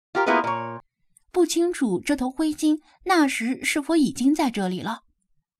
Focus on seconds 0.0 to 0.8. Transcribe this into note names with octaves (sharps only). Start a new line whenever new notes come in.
F4 G4 A#4
A#3 B3 E4 F4 G#4 B4
A#2 C#5